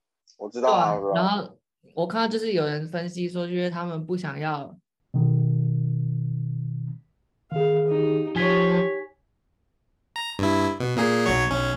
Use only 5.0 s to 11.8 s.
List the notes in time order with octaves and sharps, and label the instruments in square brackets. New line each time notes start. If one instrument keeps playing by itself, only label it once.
[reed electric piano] B2 D#3
[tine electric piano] D#3 G#4 [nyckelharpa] F5
[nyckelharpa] D#4 G4
[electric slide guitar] F3 [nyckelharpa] G4 C#5 [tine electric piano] G#5 G#6 B6
[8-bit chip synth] A#5
G2 E4
B2
A#2 A#3 G#4
B1 F#3 C#5
B1 C#4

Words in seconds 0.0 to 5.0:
我知道啊。然后我看到就是有人分析说，就是他们不想要